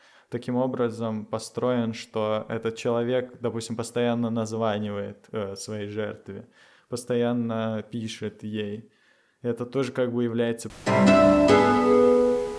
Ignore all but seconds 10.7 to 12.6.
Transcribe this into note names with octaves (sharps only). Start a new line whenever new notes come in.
A2 C3 G3
D2 D4 E5
B3 G#4 A4